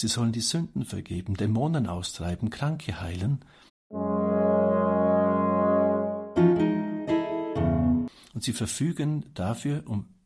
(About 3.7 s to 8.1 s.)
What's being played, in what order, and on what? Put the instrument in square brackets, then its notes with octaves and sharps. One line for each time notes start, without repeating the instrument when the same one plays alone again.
[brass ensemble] F#2 G#3 C#4
[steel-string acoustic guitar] E3 F3 C#4 D#4 F4 F#4
G#3 D#4
E4 G#4 A4 D#5
E2 G2 C#3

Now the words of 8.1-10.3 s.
und sie verfügen dafür um,